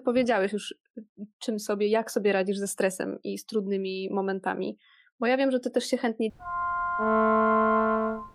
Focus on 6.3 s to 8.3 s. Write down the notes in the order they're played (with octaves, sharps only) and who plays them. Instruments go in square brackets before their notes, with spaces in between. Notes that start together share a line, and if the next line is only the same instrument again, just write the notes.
[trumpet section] F5 C6
[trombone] A3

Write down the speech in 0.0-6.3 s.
powiedziałeś już, czym sobie, jak sobie radzisz ze stresem i z trudnymi momentami, bo ja wiem, że ty też się chętnie